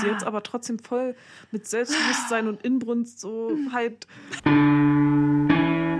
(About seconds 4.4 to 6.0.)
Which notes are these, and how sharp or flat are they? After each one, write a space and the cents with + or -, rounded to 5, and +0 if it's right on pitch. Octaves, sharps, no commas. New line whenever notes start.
D3 -35 D4 +0
E3 +0 C#4 +45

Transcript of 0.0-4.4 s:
sie hat aber trotzdem voll mit Selbstbewusstsein und Inbrunst so halt